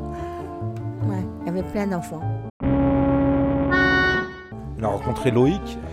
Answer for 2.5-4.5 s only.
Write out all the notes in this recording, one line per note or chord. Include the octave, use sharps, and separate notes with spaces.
E1 C2 C3 C#4
F#4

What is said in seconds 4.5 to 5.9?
On a rencontré Loïc,